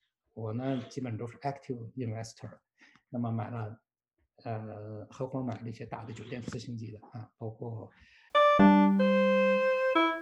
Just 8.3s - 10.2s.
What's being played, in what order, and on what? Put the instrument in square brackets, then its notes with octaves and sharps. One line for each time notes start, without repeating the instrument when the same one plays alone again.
[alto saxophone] D5
[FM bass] G3 [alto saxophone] D4
[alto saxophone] C5
E4